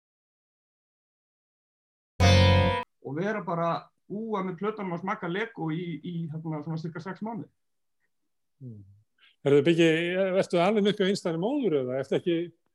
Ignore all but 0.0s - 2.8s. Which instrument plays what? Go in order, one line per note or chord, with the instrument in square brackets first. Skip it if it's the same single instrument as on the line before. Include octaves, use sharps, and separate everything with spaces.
[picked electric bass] F#1 [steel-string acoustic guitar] F#2 F3 [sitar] A#3 B3